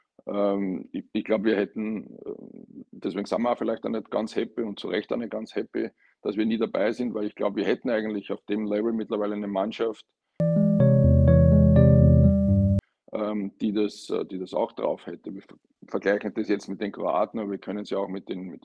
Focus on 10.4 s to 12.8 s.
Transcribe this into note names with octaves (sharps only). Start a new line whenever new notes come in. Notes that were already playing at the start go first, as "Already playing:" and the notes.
Already playing: E3 D5
G#3
C3 C#5
E2
E3 C#5
G#3
C3 D5
E2
G3
G2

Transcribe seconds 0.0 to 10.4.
ähm, ich, ich glaube, wir hätten, äh, deswegen sind wir auch vielleicht auch nicht ganz happy und zu Recht auch nicht ganz happy, dass wir nie dabei sind, weil ich glaube, wir hätten eigentlich auf dem Level mittlerweile eine Mannschaft,